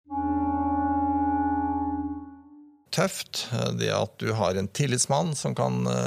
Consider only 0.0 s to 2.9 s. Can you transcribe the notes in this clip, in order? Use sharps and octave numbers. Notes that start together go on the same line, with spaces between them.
E2 C#4 D4